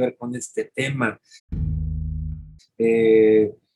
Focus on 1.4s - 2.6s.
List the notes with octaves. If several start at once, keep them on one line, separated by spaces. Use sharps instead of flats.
G1 D#2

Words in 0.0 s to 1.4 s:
ver con este tema.